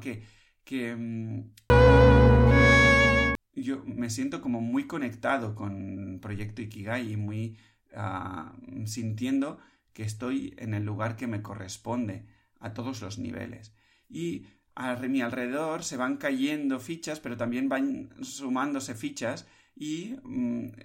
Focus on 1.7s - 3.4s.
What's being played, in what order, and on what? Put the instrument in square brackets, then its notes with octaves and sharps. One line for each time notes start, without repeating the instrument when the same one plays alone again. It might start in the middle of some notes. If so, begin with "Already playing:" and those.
Already playing: [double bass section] C#2 B2 A#3 C#4 [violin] B4
[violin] C#5